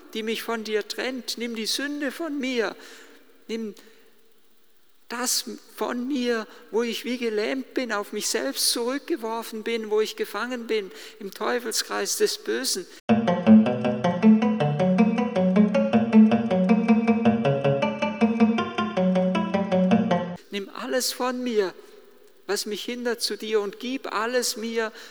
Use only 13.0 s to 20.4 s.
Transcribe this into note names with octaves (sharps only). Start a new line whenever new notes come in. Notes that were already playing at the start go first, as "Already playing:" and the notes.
A#2
F3
A2
B2
B2
F3
A3
B3
D3
F#3
A#3
B3
F#3
G#3
C#4
A#2
A3
A#2
F#3
A#3
A#3
A#3
A#2
C#3
C#3
D4
D4
A#3
A#3
F4
F4
F#3
F#3
E4
G3
F#3
A#2
F3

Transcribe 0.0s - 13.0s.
die mich von dir trennt, nimm die Sünde von mir, nimm das von mir, wo ich wie gelähmt bin, auf mich selbst zurückgeworfen bin, wo ich gefangen bin im Teufelskreis des Bösen.